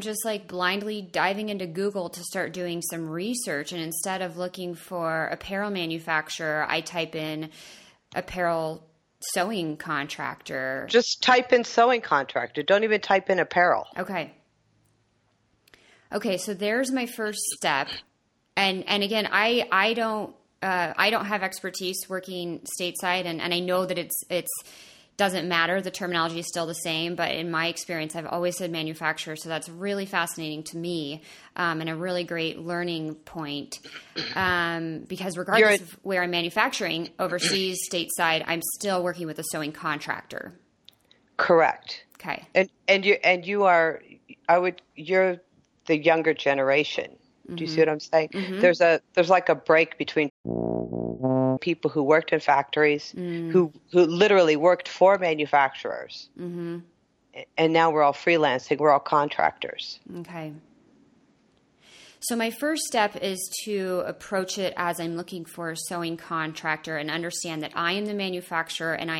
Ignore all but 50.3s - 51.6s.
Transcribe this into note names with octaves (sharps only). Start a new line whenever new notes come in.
A#1
A#1
C3